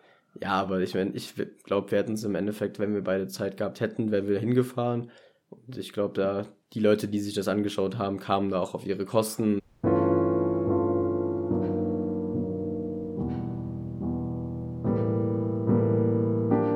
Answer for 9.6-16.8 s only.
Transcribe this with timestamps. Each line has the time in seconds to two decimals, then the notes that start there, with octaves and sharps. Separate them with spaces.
9.83 G2 E3 A3 C#4 F4
10.67 G2 E3 A3 C#4 F4
11.50 G2 D#3 F#3 A#3
12.34 G2 D#3 F#3 A#3
13.17 E2 B2 G3
14.00 E2 B2 G3
14.84 A2 E3 G3 A#3
15.67 A2 E3 G3 A#3
16.50 F3 A#3 D4 G4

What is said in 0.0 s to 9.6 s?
Ja, aber ich meine, ich glaube, wir hätten es im Endeffekt, wenn wir beide Zeit gehabt hätten, wären wir hingefahren. Ich glaube, da die Leute, die sich das angeschaut haben, kamen da auch auf ihre Kosten.